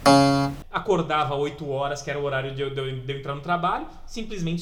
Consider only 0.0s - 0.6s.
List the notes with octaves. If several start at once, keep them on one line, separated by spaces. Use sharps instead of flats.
C#3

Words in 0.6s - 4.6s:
acordava 8 horas, que era o horário de eu, de eu- entrar no trabalho, simplesmente